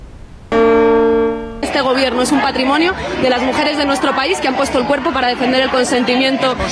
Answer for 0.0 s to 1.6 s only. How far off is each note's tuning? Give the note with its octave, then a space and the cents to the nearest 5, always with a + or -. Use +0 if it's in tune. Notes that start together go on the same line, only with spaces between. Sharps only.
A#3 -40 D4 +0